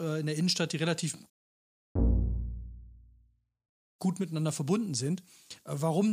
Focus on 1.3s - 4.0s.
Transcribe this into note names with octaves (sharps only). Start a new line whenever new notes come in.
A#1 F#2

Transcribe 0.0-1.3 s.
äh, in der Innenstadt, die relativ